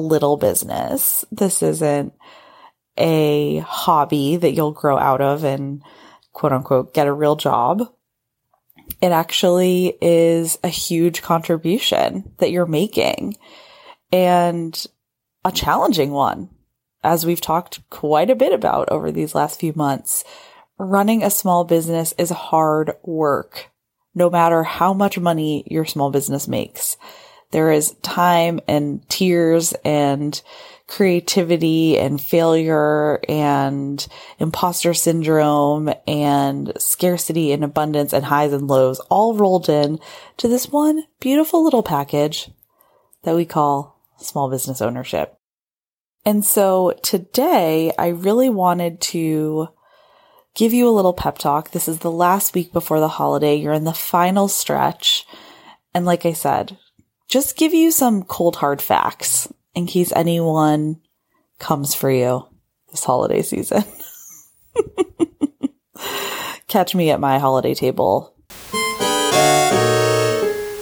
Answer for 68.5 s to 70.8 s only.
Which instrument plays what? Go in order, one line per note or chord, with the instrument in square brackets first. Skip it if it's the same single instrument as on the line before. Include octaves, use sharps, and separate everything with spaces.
[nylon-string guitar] A3 [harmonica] C6
[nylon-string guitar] D4 A4 [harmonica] G#4 B4 G5
[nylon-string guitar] D3 C#5 D#5 [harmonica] F#4 F5
[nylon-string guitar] A#2 F#4 A#4 [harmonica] D#4 A4 C#5
[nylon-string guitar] G#4